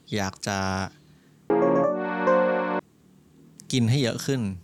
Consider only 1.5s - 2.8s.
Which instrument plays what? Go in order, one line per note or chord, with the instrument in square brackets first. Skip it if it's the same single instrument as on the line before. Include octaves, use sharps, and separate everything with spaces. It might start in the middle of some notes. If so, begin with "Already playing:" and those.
Already playing: [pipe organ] C#3 F3 A#3 [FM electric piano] E4 G#4
[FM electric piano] C#5
C#5
[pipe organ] F#3 A#3 D4 F#4 [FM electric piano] D5
[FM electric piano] C5